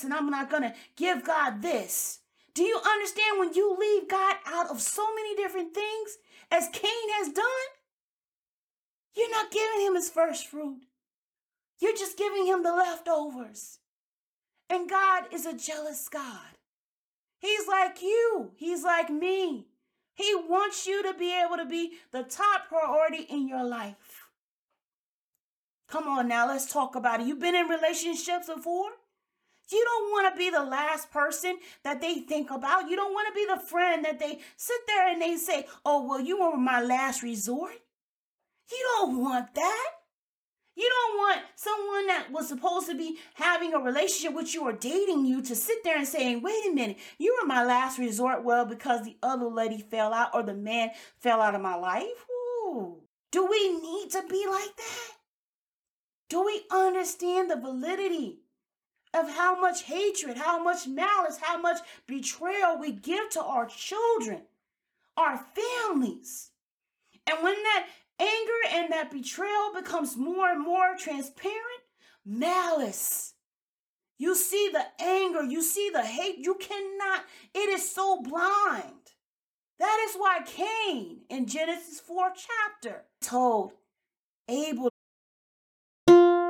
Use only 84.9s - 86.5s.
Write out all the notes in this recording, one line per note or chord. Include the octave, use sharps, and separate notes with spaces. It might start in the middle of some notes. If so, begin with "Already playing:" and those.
F4